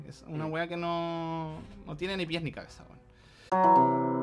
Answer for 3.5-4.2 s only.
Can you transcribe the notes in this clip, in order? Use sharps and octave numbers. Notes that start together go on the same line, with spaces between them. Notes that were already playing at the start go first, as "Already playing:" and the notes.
F#3
E3
C3